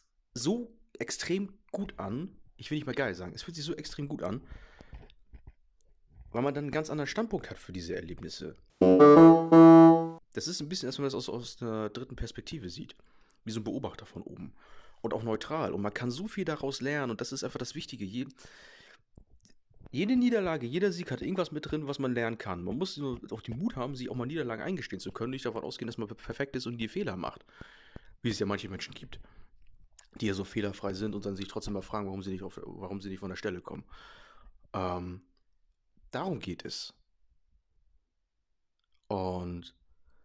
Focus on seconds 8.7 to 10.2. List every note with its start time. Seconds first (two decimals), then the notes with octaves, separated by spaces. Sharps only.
8.81 F#2
8.99 D3
9.16 E3
9.52 E3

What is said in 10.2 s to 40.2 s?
Das ist ein bisschen, als wenn man das aus, aus einer dritten Perspektive sieht. Wie so ein Beobachter von oben. Und auch neutral. Und man kann so viel daraus lernen. Und das ist einfach das Wichtige. Je, jede Niederlage, jeder Sieg hat irgendwas mit drin, was man lernen kann. Man muss auch den Mut haben, sich auch mal Niederlagen eingestehen zu können. Nicht davon ausgehen, dass man perfekt ist und die Fehler macht. Wie es ja manche Menschen gibt. Die ja so fehlerfrei sind und dann sich trotzdem mal fragen, warum sie nicht, auf, warum sie nicht von der Stelle kommen. Ähm, darum geht es. Und